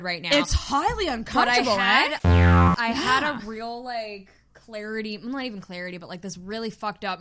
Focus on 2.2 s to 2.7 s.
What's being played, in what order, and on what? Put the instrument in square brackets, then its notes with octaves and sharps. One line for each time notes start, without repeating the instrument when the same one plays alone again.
[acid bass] F2